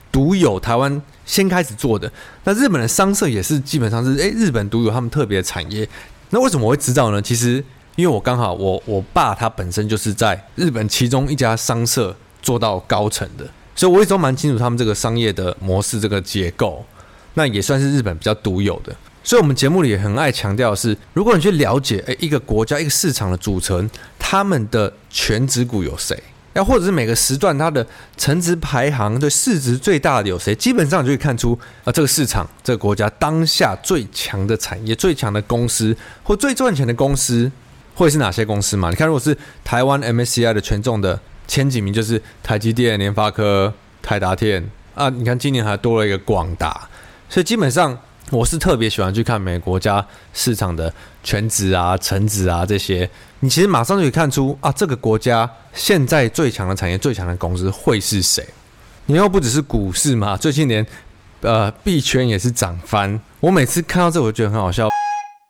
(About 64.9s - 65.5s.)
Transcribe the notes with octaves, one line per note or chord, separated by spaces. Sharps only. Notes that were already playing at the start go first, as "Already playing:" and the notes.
Already playing: G#5